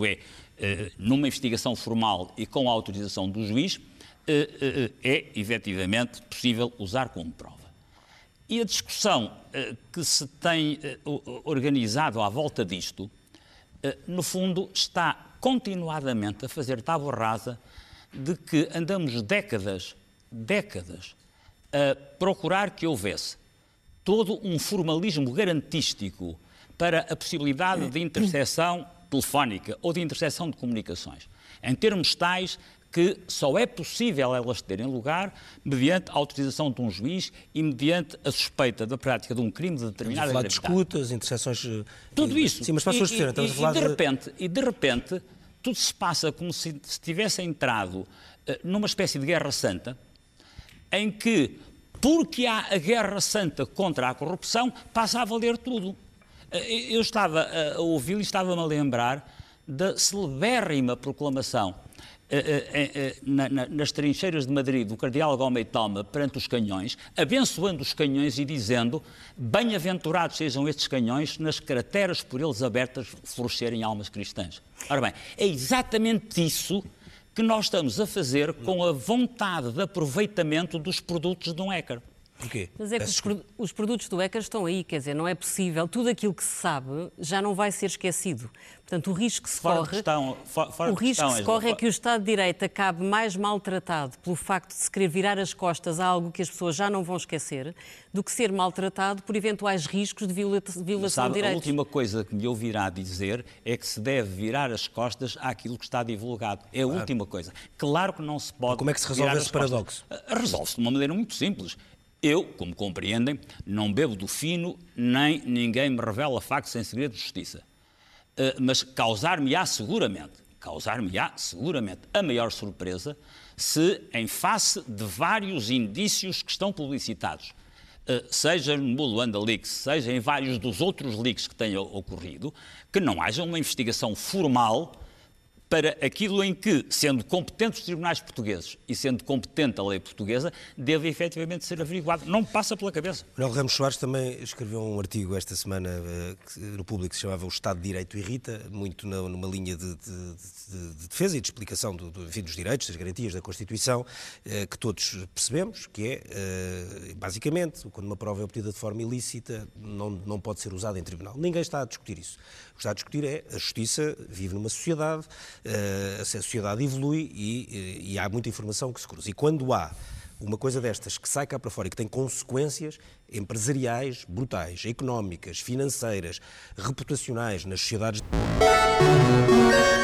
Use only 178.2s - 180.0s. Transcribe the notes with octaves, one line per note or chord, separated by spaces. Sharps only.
A1
A4 E5 F#5
D3 F#4
B2
A#3 F#4
C#5 G6 A#6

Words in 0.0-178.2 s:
é, eh, numa investigação formal e com a autorização do juiz, eh, eh, é efetivamente possível usar como prova. E a discussão que se tem organizado à volta disto, no fundo, está continuadamente a fazer tábua rasa de que andamos décadas, décadas, a procurar que houvesse todo um formalismo garantístico para a possibilidade de interseção telefónica ou de interseção de comunicações, em termos tais que só é possível elas terem lugar mediante a autorização de um juiz e mediante a suspeita da prática de um crime de determinada estamos a falar de escutas, interseções... Eh, tudo isso. Sim, mas para a sua estamos e, a falar e de... Repente, e de repente, tudo se passa como se, se tivesse entrado uh, numa espécie de guerra santa, em que, porque há a guerra santa contra a corrupção, passa a valer tudo. Eh, eu estava a ouvi-lo e estava-me a lembrar da celebérrima proclamação eh, eh, eh, na, na, nas trincheiras de Madrid do cardeal Gómez Toma perante os canhões, abençoando os canhões e dizendo bem-aventurados sejam estes canhões nas crateras por eles abertas florescerem almas cristãs. Ora bem, é exatamente isso que nós estamos a fazer com a vontade de aproveitamento dos produtos de um hacker. Porquê? Mas é que os, os, produtos do ECA estão aí, quer dizer, não é possível. Tudo aquilo que se sabe já não vai ser esquecido. Portanto, o risco que se fora corre. Questão, for, fora o risco que se corre é que o Estado de Direito acabe mais maltratado pelo facto de se querer virar as costas a algo que as pessoas já não vão esquecer, do que ser maltratado por eventuais riscos de violação Sabe, de direitos. A última coisa que me ouvirá dizer é que se deve virar as costas àquilo que está divulgado. É a claro. última coisa. Claro que não se pode. Como é que se resolve esse paradoxo? Resolve-se de uma maneira muito simples. Eu, como compreendem, não bebo do fino, nem ninguém me revela factos em segredo de justiça. Uh, mas causar-me-á seguramente, causar-me-á seguramente a maior surpresa se, em face de vários indícios que estão publicitados, uh, seja no Luanda Leaks, seja em vários dos outros leaks que tenham ocorrido, que não haja uma investigação formal para aquilo em que, sendo competentes os tribunais portugueses e sendo competente a lei portuguesa, deve efetivamente ser averiguado. Não passa pela cabeça. Manuel Ramos Soares também escreveu um artigo esta semana uh, no público que se chamava O Estado de Direito Irrita, muito numa linha de, de, de, de, defesa e de explicação do, do, enfim, dos direitos, das garantias da Constituição, uh, que todos percebemos, que é, uh, basicamente, quando uma prova é obtida de forma ilícita, não, não pode ser usada em tribunal. Ninguém está a discutir isso. Está a discutir é a justiça vive numa sociedade uh, a sociedade evolui e, eh, e, há muita informação que se cruza. E quando há uma coisa destas que sai cá para fora e que tem consequências empresariais brutais, económicas, financeiras, reputacionais, nas sociedades